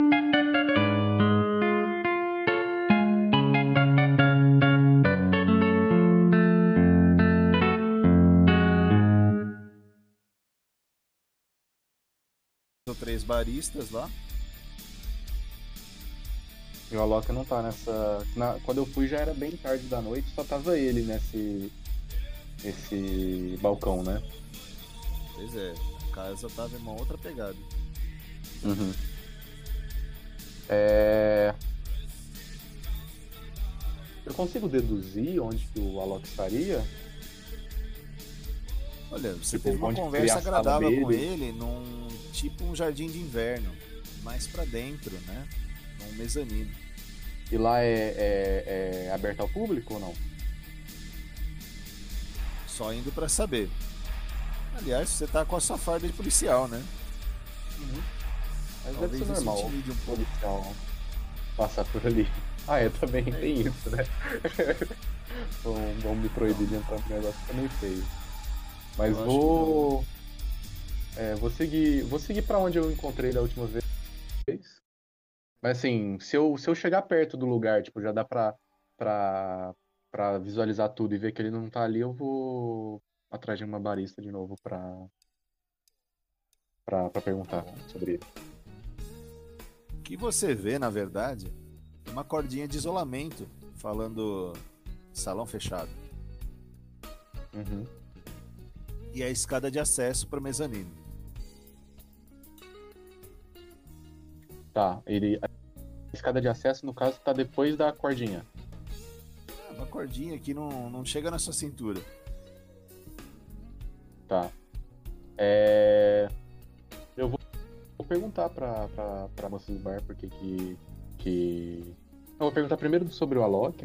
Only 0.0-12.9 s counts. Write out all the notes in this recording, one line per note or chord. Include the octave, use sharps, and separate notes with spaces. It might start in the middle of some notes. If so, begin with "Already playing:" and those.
Already playing: D4
F5 G#5
D4 D5 F#5
C#5 F5
C#5
G#2 B4 D5
G#3
F4
F4
F4 A4 C#5
G#3 F5 G#5
C#3 G#5 B5
F5 G#5
C#3 C#5 F5
D5 F#5
C#3 C#5 F5
C#3 C#5 F5
F#2 B4 D5
A4 C#5
A3
A4 C#5
F3
A3
F2
A3
B4
A3 F#4 A4
F2
G#3 F#4
G#2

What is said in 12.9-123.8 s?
ou três baristas lá. E o Alok não tá nessa. na- Quando eu fui já era bem tarde da noite, só tava ele nesse. nesse balcão, né? Pois é, a casa tava em uma outra pegada. Uhum. É... Eu consigo deduzir onde que o Alok estaria? Olha, você Tipo, teve uma conversa agradável com ele num tipo um jardim de inverno, mais pra dentro, né? Num mezanino. E lá é, é- é aberto ao público ou não? Só indo pra saber. Aliás, você tá com a sua farda de policial, né? Mas Talvez deve ser normal. um policial passar por ali. Ah, é, também tem isso, né? vão, vão me proibir de entrar no negócio que é meio feio. Mas Eu vou. É, vou seguir. Vou seguir pra onde eu encontrei ele a última vez. Mas assim, se eu, se eu chegar perto do lugar, tipo, já dá pra, pra, pra visualizar tudo e ver que ele não tá ali, eu vou atrás de uma barista de novo pra. pra, pra perguntar sobre ele. O que você vê, na verdade, é uma cordinha de isolamento falando salão fechado. Uhum. E a escada de acesso para mezanino. Tá, ele. Escada de acesso, no caso, tá depois da cordinha. É Uma cordinha que não, não chega na sua cintura. Tá. É. Eu vou, vou perguntar pra, pra, pra moça do bar porque que. que... Eu vou perguntar primeiro sobre o Alok,